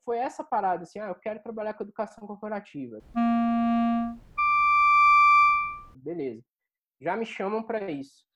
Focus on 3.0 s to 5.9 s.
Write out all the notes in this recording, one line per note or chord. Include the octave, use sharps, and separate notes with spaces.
A#3
D6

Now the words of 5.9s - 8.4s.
Beleza já me chamam para isso.